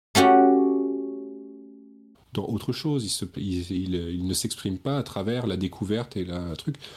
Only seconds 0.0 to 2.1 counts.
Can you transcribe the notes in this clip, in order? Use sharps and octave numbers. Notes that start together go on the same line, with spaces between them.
A3 C#4 F#4 G4